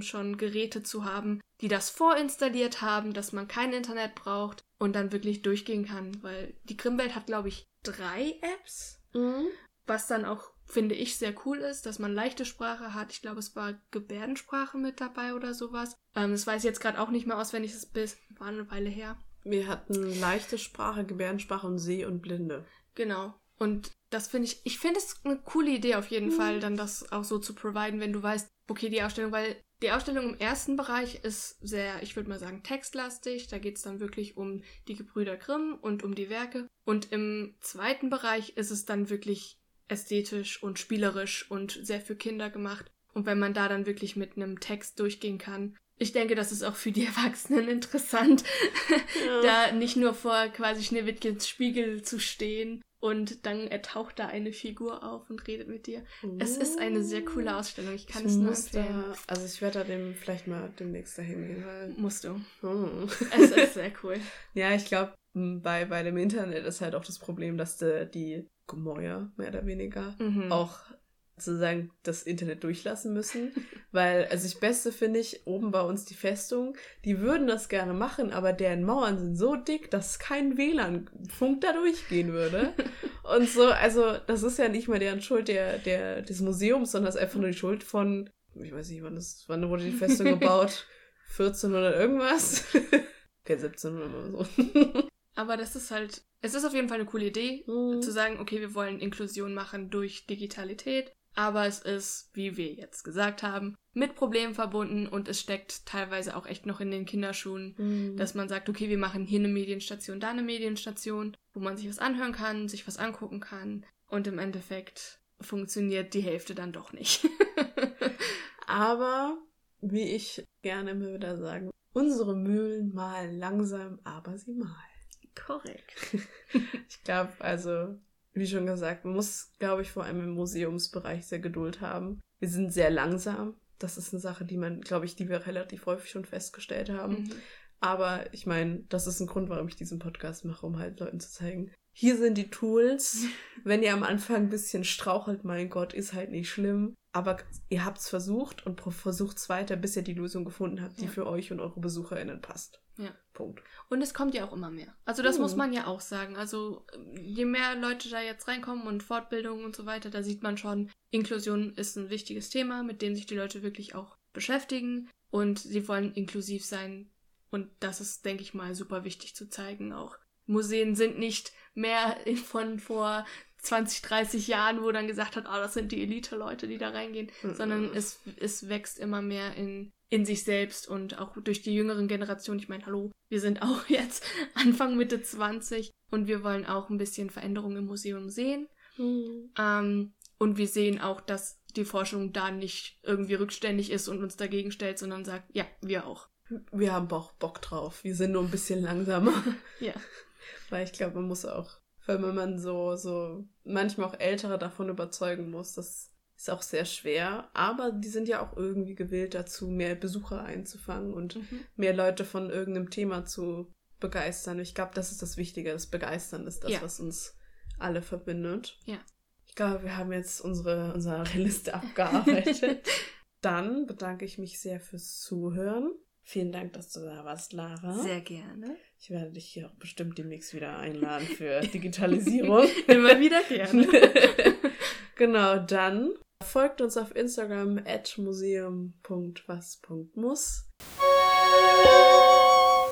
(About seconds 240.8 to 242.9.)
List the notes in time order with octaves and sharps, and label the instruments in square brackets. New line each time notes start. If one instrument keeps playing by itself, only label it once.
[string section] F#4 C#5 [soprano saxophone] C#6
[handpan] C5 [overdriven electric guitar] F#5